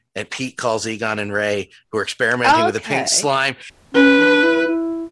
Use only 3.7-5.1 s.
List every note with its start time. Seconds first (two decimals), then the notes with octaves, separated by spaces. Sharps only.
3.94 C#4 B4
4.19 D4
4.43 E4
4.67 E4